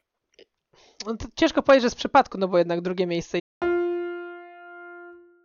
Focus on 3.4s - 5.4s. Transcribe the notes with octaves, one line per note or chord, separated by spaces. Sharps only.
F4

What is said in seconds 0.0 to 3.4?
No, ciężko powiedzieć, że z przypadku, no bo jednak drugie miejsce